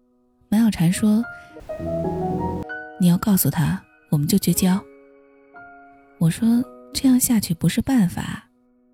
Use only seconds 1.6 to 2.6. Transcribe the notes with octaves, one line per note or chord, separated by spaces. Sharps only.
D#5
E2
E5
F#3 G#5
F#5
F1
A#5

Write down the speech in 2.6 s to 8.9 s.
：“你要告诉他，我们就绝交。”我说这样下去不是办法。